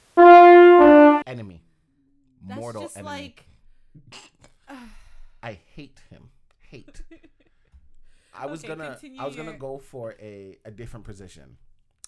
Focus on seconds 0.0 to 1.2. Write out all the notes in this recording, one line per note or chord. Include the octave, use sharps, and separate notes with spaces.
F4
D4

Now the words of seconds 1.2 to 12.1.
Enemy. That's mortal just enemy. like I hate him. Hate. I was Okay, gonna continue I was gonna go for a, a different position.